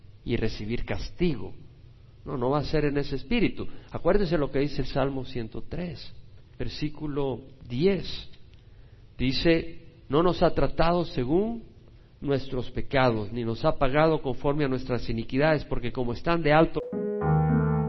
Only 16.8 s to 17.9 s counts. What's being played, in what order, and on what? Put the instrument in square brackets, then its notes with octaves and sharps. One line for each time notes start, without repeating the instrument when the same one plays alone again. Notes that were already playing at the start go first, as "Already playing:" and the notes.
Already playing: [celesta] B4
[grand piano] G#3
D#2
A3